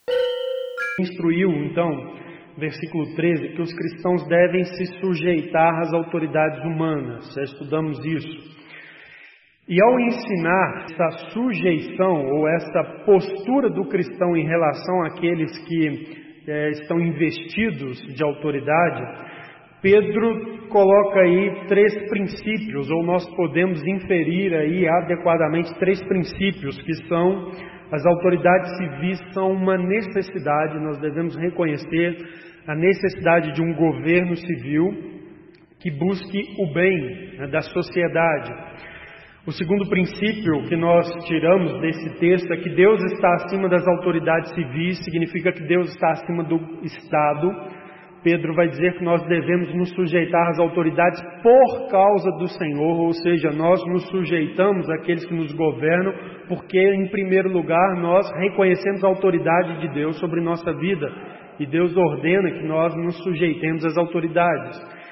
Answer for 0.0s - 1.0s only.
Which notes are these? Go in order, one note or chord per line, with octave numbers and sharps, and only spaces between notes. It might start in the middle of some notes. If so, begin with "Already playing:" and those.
B4 C5 F#7 G7
F6 G#6 D7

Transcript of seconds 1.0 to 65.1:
instruiu, então, versículo 13, que os cristãos devem se sujeitar às autoridades humanas. Já estudamos isso. E ao ensinar essa sujeição ou essa postura do cristão em relação àqueles que é, estão investidos de autoridade, Pedro coloca aí três princípios, ou nós podemos inferir aí adequadamente três princípios, que são as autoridades civis são uma necessidade, nós devemos reconhecer a necessidade de um governo civil que busque o bem né, da sociedade. O segundo princípio que nós tiramos desse texto é que Deus está acima das autoridades civis, significa que Deus está acima do Estado. Pedro vai dizer que nós devemos nos sujeitar às autoridades por causa do Senhor, ou seja, nós nos sujeitamos àqueles que nos governam, porque, em primeiro lugar, nós reconhecemos a autoridade de Deus sobre nossa vida e Deus ordena que nós nos sujeitemos às autoridades.